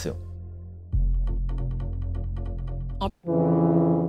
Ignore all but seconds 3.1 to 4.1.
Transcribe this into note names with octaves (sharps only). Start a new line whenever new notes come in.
F2 C#3 E3